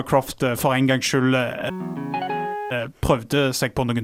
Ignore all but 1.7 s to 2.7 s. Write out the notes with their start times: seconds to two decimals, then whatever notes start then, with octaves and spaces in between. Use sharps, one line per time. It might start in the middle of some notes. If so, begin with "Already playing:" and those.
Already playing: F#3
1.80 E2
1.97 C#3
2.14 F#3 G#5
2.22 F#5
2.29 E2 G#4 G#5